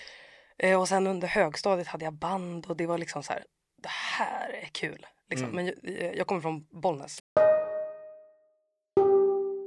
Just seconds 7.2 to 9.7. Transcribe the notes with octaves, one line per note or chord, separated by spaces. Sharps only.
D#5
G4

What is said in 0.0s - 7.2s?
Eh, och sen under högstadiet hade jag band och det var liksom så här, det här är kul. Liksom. Men jag, jag kommer från Bollnäs.